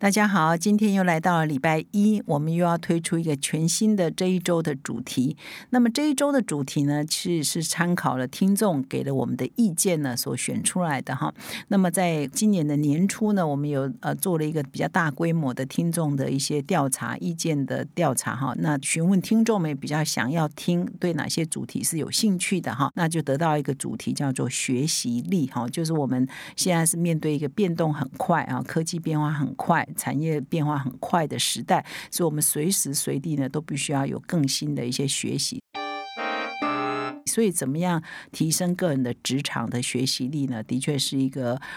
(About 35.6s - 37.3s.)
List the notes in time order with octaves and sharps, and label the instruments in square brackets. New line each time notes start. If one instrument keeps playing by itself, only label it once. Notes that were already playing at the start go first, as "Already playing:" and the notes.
[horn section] D4 G#4 D5 [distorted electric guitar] G5
[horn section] A3 A#3 C#4 [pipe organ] C4 D#4
[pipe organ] C3 E6 [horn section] G#3 G#4 [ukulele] D4 D#5